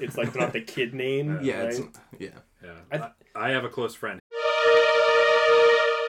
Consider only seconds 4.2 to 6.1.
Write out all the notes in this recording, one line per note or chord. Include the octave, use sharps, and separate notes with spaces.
A#4 D5 D#5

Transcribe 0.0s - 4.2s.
It's like not the kid name. yeah, right? it's yeah. Yeah. I I, th- I have a close friend.